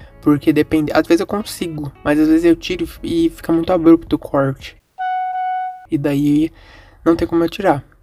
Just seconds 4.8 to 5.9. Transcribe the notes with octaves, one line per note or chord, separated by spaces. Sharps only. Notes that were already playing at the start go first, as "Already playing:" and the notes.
F#5
F#5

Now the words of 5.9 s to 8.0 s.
E daí não tem como eu tirar.